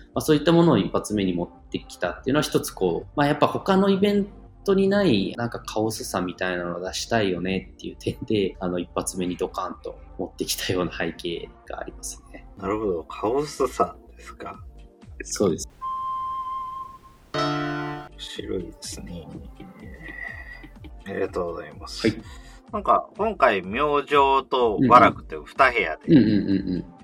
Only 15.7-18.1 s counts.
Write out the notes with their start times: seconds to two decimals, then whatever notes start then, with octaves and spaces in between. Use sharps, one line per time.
15.82 C6
17.34 D3 F4 D#5 E5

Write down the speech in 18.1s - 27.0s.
面白いですね。ありがとうございます。はい。なんか、今回、明星と和楽という2部屋で、